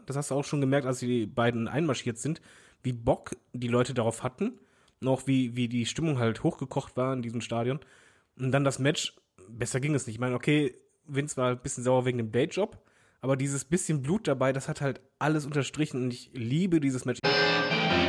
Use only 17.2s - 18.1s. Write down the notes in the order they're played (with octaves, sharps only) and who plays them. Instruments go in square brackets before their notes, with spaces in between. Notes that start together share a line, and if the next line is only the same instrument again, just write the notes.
[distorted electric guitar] E2 D4 [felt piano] G#4 C#5 [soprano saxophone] C5
[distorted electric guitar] E3 A3 [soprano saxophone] G5
[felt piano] F2 [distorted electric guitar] C#4 E5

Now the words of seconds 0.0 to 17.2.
Das hast du auch schon gemerkt, als die beiden einmarschiert sind, wie Bock die Leute darauf hatten. Und auch wie, wie die Stimmung halt hochgekocht war in diesem Stadion. Und dann das Match, besser ging es nicht. Ich meine, okay, Vince war ein bisschen sauer wegen dem Dayjob, aber dieses bisschen Blut dabei, das hat halt alles unterstrichen und ich liebe dieses Match.